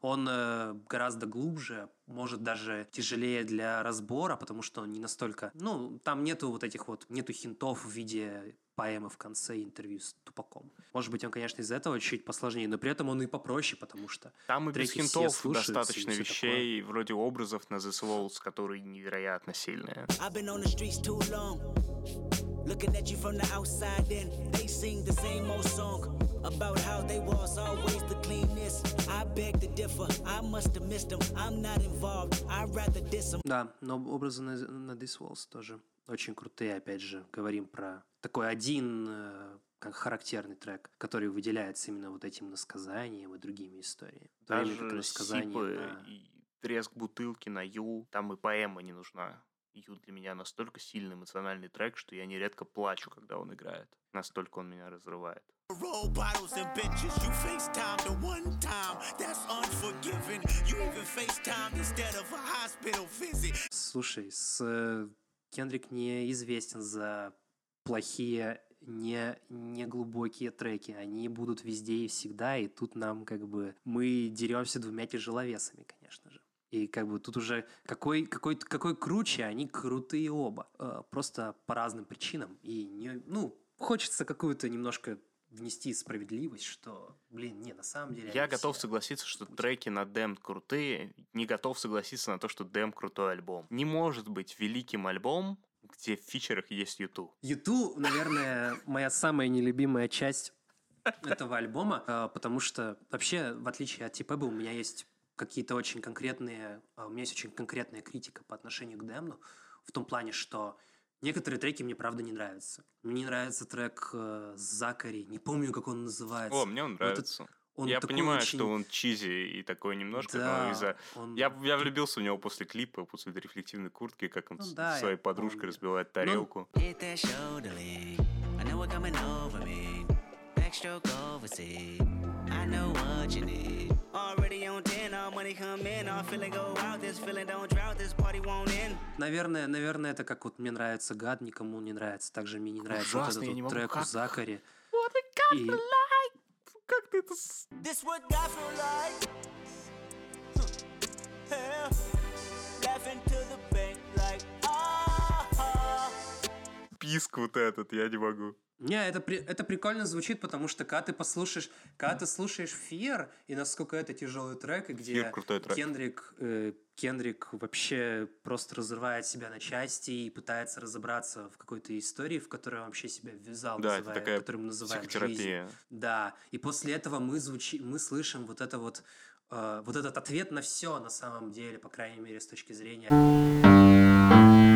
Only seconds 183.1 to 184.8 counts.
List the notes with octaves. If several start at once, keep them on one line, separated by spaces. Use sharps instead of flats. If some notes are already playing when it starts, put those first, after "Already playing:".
Already playing: D3
G2
A2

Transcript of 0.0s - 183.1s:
Он э, гораздо глубже, может даже тяжелее для разбора, потому что он не настолько... Ну, там нету вот этих вот, нету хинтов в виде поэмы в конце интервью с Тупаком. Может быть, он, конечно, из-за этого чуть посложнее, но при этом он и попроще, потому что Там и без хинтов достаточно вещей, такое. вроде образов на The Walls, которые невероятно сильные. Looking at you from the outside in, they sing the same old song about how they was always the cleanest. I beg to differ, I must have missed them. I'm not involved, I'd rather diss them. Да, но образы на, на This Walls тоже очень крутые, опять же. Говорим про такой один э, как характерный трек, который выделяется именно вот этим насказанием и другими историями. Даже сипы на... и треск бутылки на ю, там и поэма не нужна. Ю для меня настолько сильный эмоциональный трек, что я нередко плачу, когда он играет. Настолько он меня разрывает. Слушай, с э, Кендрик не известен за плохие не, не глубокие треки. Они будут везде и всегда, и тут нам как бы мы деремся двумя тяжеловесами, конечно же. И как бы тут уже какой, какой, какой круче, они крутые оба. Э, просто по разным причинам. И не, ну, хочется какую-то немножко внести справедливость, что, блин, не, на самом деле... Я готов согласиться, что путь. треки на Дем крутые, не готов согласиться на то, что Дем крутой альбом. Не может быть великим альбом, где в фичерах есть Юту. Юту, наверное, моя самая нелюбимая часть этого альбома, э, потому что вообще, в отличие от Типеба, у меня есть какие-то очень конкретные, а, у меня есть очень конкретная критика по отношению к Демну, в том плане, что некоторые треки мне правда не нравятся. Мне не нравится трек э, Закари, не помню, как он называется. О, мне он нравится. Этот, он я понимаю, очень... что он чизи и такой немножко, да, но из-за... Он... Я, я влюбился в него после клипа, после этой рефлективной куртки, как он ну, с да, своей подружкой разбивает ну, тарелку. Ну... Already on 10, all money come in, all feeling go out, this feeling don't drought, this party won't end. Наверное, наверное, это как вот мне нравится гад, никому не нравится. Также мне не нравится Ужасно, вот этот вот трек как... Закари. What a И... like. Как ты это... This what God feel like. Yeah. Laughing to the bank like, ah, Писк вот этот, я не могу. Не, это, при, это прикольно звучит, потому что когда ты послушаешь, когда ты слушаешь Фир, и насколько это тяжелый трек, и где трек. Кендрик, э, Кендрик вообще просто разрывает себя на части и пытается разобраться в какой-то истории, в которой он вообще себя ввязал, да, называя, такая которую мы называем жизнь. Да, и после этого мы, звучи, мы слышим вот это вот э, вот этот ответ на все на самом деле, по крайней мере, с точки зрения